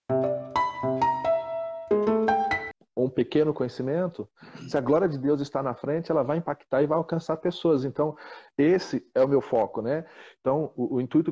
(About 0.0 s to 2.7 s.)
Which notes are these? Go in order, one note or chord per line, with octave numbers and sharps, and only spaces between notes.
C3
D5
B5
C3
A#5
E5
G#3
A3
G5
B6